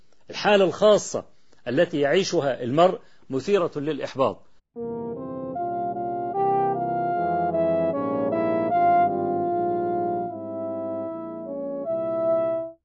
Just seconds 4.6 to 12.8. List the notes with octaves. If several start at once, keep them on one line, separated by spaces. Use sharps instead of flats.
G1 F2 C3 E3 A#3 A#4
C4 C5
C2 A#2 G3 C#4 F4 F5
F4 F5
C2 C3 E3 A#3 G4 G5
F4 F5
F2 E3 G#3 C4
E4 E5
A#1 G#2 G3 A#3 C#4 C#5
E4 E5
G#1 G2 G3 C4 F4 F5
F4 F5
A#1 G#2 G3
G#2 G3 C4 E4 E5
A#1 A#2 G#3
C#4 C#5
C2 A#2 G3 E4 E5